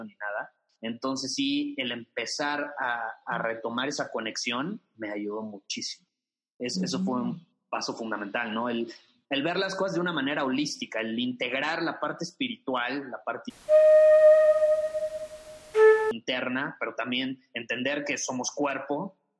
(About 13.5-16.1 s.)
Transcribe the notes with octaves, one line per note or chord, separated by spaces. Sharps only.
D#5
A4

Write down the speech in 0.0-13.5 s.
ni nada. Entonces sí, el empezar a, a retomar esa conexión me ayudó muchísimo. Es, Eso fue un paso fundamental, ¿no? El, el ver las cosas de una manera holística, el integrar la parte espiritual, la parte